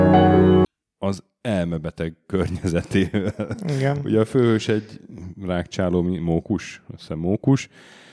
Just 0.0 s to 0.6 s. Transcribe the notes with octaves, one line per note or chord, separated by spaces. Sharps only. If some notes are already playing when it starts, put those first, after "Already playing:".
Already playing: F#2 D#3 C#5
A#3 F#5
F#3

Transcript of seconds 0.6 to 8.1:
az elmebeteg környezetével. Igen. Ugye a főhős egy rákcsáló mókus, azt hiszem mókus,